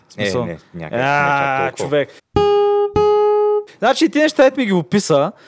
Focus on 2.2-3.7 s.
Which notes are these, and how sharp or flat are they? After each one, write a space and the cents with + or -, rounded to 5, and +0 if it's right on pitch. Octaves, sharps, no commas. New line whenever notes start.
G#4 -25
G#4 +15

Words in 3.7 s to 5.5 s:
Значи ти неща, ми ги описа,